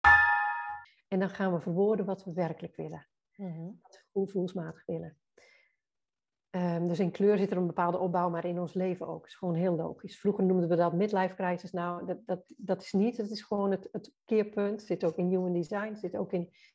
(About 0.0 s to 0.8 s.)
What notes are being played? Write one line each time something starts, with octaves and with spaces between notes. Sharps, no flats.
G#5 A#5 C6 D#6 F6 A6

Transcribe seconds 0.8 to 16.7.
En dan gaan we verwoorden wat we werkelijk willen. Mm-hmm. Wat we gevoelsmatig willen. Um, dus in kleur zit er een bepaalde opbouw, maar in ons leven ook. Is gewoon heel logisch. Vroeger noemden we dat midlife crisis. Nou, dat, dat, dat is niet. Het is gewoon het, het keerpunt. Het zit ook in human design. Het zit ook in